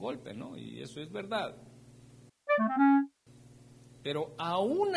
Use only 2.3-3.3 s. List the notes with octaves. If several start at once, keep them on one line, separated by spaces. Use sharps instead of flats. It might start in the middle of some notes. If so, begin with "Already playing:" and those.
D5
A3
C4
C#4